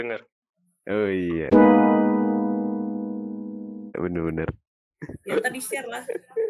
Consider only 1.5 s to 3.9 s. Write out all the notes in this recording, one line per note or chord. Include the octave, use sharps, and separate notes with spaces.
G#3 A#3 B3 D#4 G#4 B4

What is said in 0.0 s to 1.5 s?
denger. Oh iya